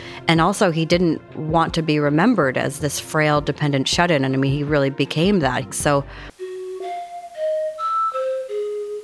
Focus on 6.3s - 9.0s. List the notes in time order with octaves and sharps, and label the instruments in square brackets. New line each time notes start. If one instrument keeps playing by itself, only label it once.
[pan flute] F#4
F5
D#5
E6
C5
G#4